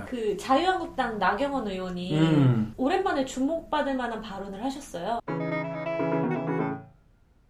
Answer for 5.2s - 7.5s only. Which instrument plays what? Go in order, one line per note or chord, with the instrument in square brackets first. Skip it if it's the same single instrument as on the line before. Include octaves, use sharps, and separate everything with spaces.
[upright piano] C#3 E3 [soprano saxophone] C#4
[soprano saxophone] D#4
D#4
E4
D#4
E4
[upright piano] C#3 E3
C#3 E3
B2 D#3
[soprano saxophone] F#4
[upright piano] C#3 E3 [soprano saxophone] E4
[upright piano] C#3 E3 [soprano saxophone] F#4
[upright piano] A2 C#3 [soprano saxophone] A4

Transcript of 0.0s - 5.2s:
그 자유한국당 나경원 의원이 음. 오랜만에 주목받을 만한 발언을 하셨어요.